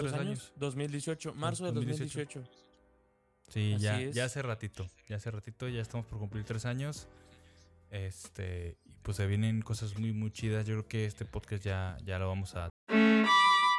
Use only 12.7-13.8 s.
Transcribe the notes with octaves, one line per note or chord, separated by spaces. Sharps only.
A3 C#4
B5 D6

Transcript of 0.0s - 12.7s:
tres años. años. 2018, marzo de 2018. 2018. Sí, Así ya, es. ya hace ratito. Ya hace ratito, ya estamos por cumplir tres años. Este, y pues se vienen cosas muy, muy chidas. Yo creo que este podcast ya, ya lo vamos a